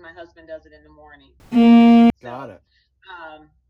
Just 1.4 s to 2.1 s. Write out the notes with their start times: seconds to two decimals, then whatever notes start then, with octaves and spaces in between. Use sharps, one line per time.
1.54 A#3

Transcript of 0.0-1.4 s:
My husband does it in the morning.